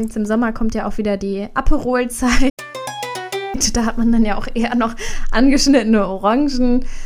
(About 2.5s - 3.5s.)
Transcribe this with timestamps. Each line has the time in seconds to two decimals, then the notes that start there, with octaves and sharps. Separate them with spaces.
2.59 D4
2.75 C5
2.87 G#5
3.03 B4
3.15 F#4
3.32 G4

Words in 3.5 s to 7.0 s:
Da hat man dann ja auch eher noch angeschnittene Orangen.